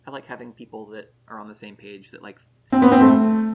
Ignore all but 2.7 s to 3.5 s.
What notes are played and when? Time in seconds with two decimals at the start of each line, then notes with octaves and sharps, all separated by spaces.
2.72 C4
2.82 B3
2.92 C4
3.01 A3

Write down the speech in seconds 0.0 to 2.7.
I like having people that are on the same page that like